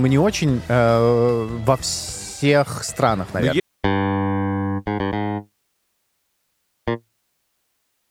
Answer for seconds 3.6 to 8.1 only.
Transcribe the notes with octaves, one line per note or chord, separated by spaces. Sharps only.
G2
G#2
G2
G#2
A#2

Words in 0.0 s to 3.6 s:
и не очень во всех странах, Но наверное.